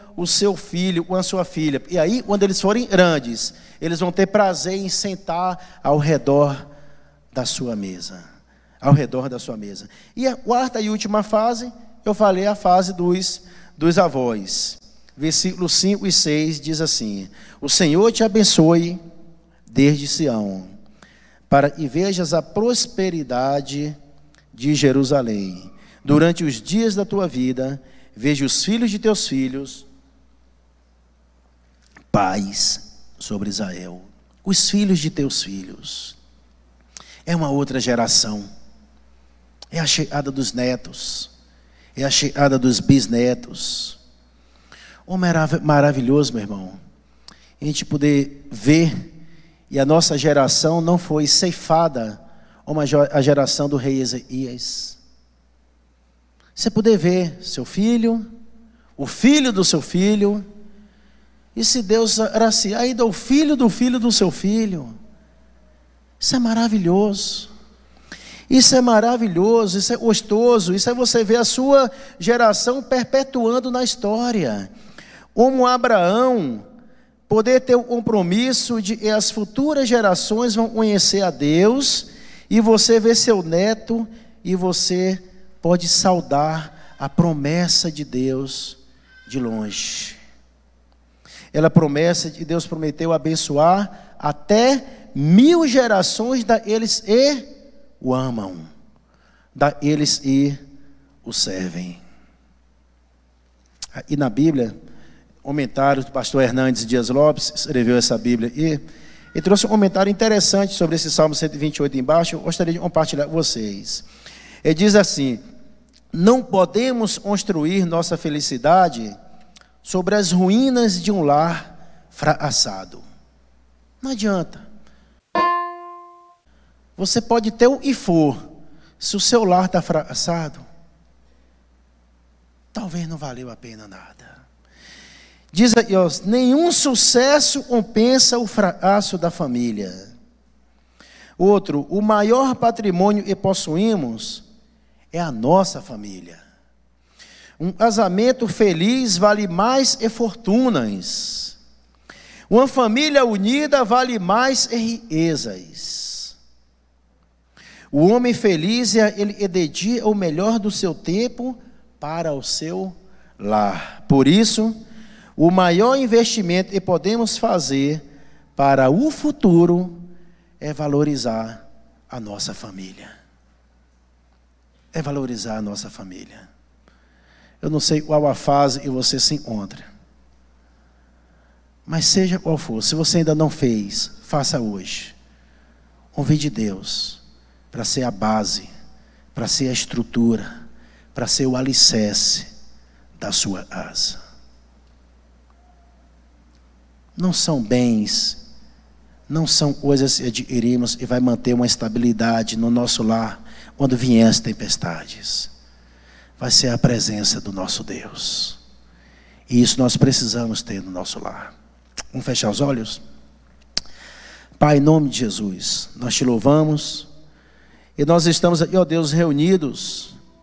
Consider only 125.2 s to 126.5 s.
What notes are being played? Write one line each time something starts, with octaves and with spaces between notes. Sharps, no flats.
F4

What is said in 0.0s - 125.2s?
o seu filho, com a sua filha. E aí, quando eles forem grandes, eles vão ter prazer em sentar ao redor da sua mesa ao redor da sua mesa. E a quarta e última fase, eu falei a fase dos, dos avós. Versículos 5 e 6 diz assim: O Senhor te abençoe desde Sião, para que vejas a prosperidade de Jerusalém. Durante os dias da tua vida, veja os filhos de teus filhos, paz sobre Israel. Os filhos de teus filhos. É uma outra geração é a chegada dos netos. É a chegada dos bisnetos. Oh, maravilhoso, meu irmão. A gente poder ver, e a nossa geração não foi ceifada como a geração do rei Ezequias. Você poder ver seu filho, o filho do seu filho, e se Deus era assim, ainda o filho do filho do seu filho. Isso é maravilhoso. Isso é maravilhoso, isso é gostoso, isso é você ver a sua geração perpetuando na história. Como Abraão, poder ter o compromisso de que as futuras gerações vão conhecer a Deus, e você ver seu neto, e você pode saudar a promessa de Deus de longe. Ela promessa de Deus prometeu abençoar até mil gerações daqueles e o amam, da eles e o servem. E na Bíblia, comentário do pastor Hernandes Dias Lopes, escreveu essa Bíblia e ele trouxe um comentário interessante sobre esse Salmo 128 embaixo, eu gostaria de compartilhar com vocês. Ele diz assim: Não podemos construir nossa felicidade sobre as ruínas de um lar fracassado. Não adianta.